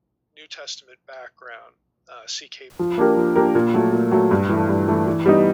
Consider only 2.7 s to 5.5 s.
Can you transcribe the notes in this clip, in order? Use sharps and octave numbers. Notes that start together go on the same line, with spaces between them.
F3
A#3 D4 G4 A#4
F3
A#3 D4 G4 A#4
A#2
F#3 A3
A#2
F#3 A3
G2
E3 A3
G2
E3 A3
E3
G3 B3 D#4